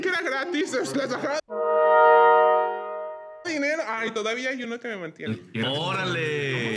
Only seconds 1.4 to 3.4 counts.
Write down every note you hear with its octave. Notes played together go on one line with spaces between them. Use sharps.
G#3 F#4 A#4 D#5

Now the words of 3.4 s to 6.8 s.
dinero. Ay, todavía hay uno que me mantiene. ¡Órale!